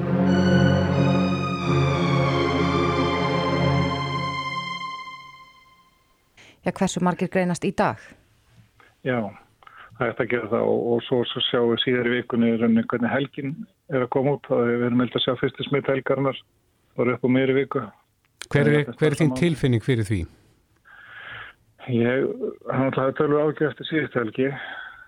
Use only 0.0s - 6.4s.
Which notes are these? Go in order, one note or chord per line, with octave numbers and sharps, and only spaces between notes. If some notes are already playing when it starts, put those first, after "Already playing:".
Already playing: F#2 C#3 F3
F#6
D#6
F2 C#3 F3 D6
C#6
C6
D6
C6